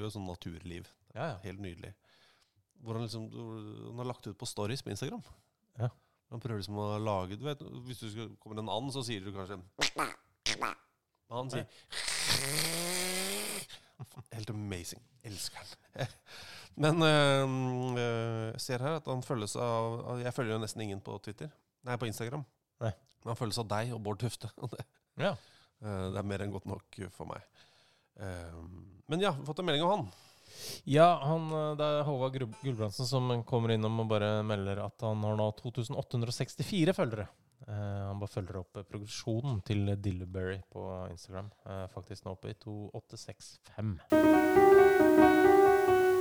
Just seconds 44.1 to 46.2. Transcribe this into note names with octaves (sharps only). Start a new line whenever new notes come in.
D#4
D#4
F#4
G4
G4
F#4
D#4
D#4
F#4
G4
F#4
F#4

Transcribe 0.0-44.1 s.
jo sånn naturliv. Ja, ja. Helt nydelig. Hvor han liksom Han har lagt ut på stories på Instagram. Ja. Han prøver liksom å lage du vet, Hvis du skal, kommer en and, så sier du kanskje han sier Helt amazing. Elsker han. Men øh, jeg ser her at han følges av Jeg følger jo nesten ingen på Twitter. Nei, på Instagram. Nei. Men han følges av deg og Bård Tufte. Ja. øh, det er mer enn godt nok for meg. Eh, men ja, vi har fått en melding av han. Ja, han, eh, det er Håvard Gulbrandsen som kommer innom og bare melder at han har nå 2864 følgere. Eh, han bare følger opp eh, progresjonen til Dilleberry på Instagram. Eh, faktisk nå oppe i 2865.